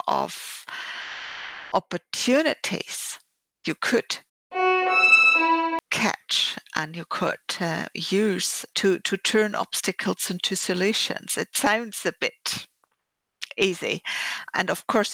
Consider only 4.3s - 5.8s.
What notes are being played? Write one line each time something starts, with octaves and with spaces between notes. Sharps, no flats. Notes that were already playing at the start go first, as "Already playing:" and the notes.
F#4
E6
E4